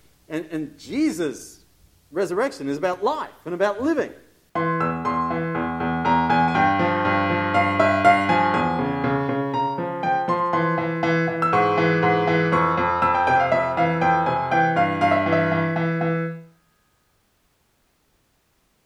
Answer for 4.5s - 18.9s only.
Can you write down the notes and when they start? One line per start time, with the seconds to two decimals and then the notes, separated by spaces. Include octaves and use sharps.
4.55 E3 C6
4.80 E2 E6
5.05 E2 C6
5.30 E3
5.55 E2
5.80 E2
6.05 E2 A#5
6.29 E2 G#5
6.48 G#5
6.55 G2 G5
6.79 F3
7.05 G2
7.30 F3
7.54 G2 F5
7.79 G2 E5
8.04 G2 F5
8.29 F3 G#5
8.54 E2 G#5
8.79 C#3
9.04 C#3
9.29 C#3
9.54 C#3 A#5
9.78 F3
10.03 F3 G5
10.28 F3 C6
10.53 E3 C6
10.78 E3
11.03 E3
11.28 E3
11.42 E6
11.53 G#2 C#6
11.78 E3
12.03 G#2
12.27 E3
12.52 F2 C#6
12.77 F2
13.02 F2 E6
13.15 G5
13.27 C3 G5
13.40 F5
13.52 F2 E5
13.77 E3 F5
14.01 F2 G5
14.26 C3 G#5
14.51 E3 G5
14.76 G2 F5
15.01 G2 F5
15.11 E5
15.26 E3
15.32 E5
15.52 E3
15.76 E3
16.01 E3